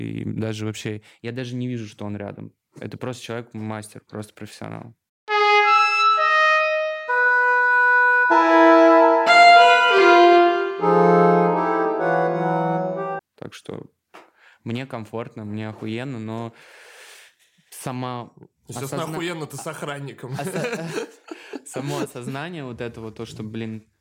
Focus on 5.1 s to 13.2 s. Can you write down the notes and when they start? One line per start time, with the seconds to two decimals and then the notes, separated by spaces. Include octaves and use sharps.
5.29 G#4
5.66 E6
6.18 D#5
7.09 B4
8.31 E4 A#4 G#5 A5
9.27 F5
9.58 B4
9.93 F4 G4
10.80 F3 D#4 G#4 A4
11.53 D#4 E4 G4 A4
11.99 E3 F4 B4 C#5 F#5
12.32 E3 F#3 F#5
12.96 G4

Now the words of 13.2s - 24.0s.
Так что мне комфортно, мне охуенно, но сама... Естественно, осозна... охуенно ты с охранником. Само осознание вот этого, то, что, блин,